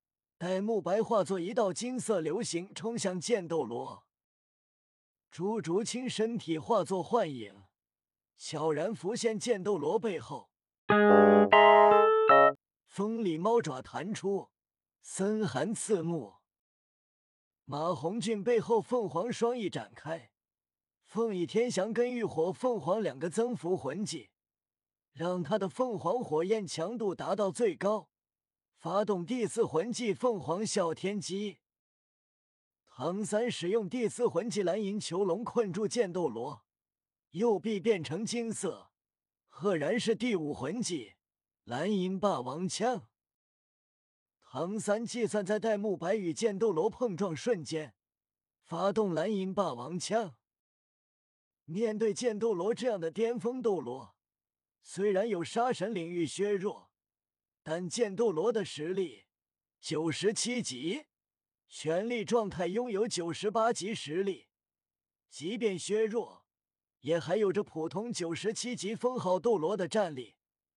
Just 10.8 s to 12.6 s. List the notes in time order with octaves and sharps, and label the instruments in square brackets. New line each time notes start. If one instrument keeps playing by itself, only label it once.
[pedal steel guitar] G#3 G#4
[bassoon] G2
[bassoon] G#3 [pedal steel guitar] E5 A#5 C6
[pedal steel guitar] A4
[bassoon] C#3 [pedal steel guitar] D#5 E6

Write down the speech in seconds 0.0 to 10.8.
戴沐白化作一道金色流星冲向剑斗罗，朱竹清身体化作幻影。悄然浮现剑斗罗背后，